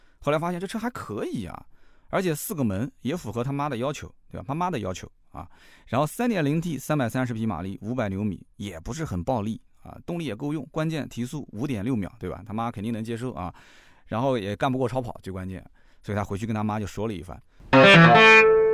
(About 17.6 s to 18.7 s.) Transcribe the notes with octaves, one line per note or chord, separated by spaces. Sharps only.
C3
G3
E3
A#2
A3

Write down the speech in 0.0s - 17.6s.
后来发现这车还可以啊，而且四个门也符合他妈的要求，对吧？妈妈的要求啊，然后三点零 T，三百三十匹马力，五百牛米，也不是很暴力啊，动力也够用，关键提速五点六秒，对吧？他妈肯定能接受啊，然后也干不过超跑，最关键。所以他回去跟他妈就说了一番。